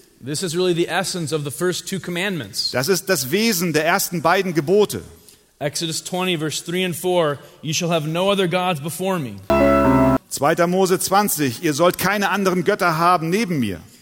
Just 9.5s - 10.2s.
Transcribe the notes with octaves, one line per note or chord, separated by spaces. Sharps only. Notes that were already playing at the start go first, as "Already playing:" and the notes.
Already playing: C#2 E5
C#4
C3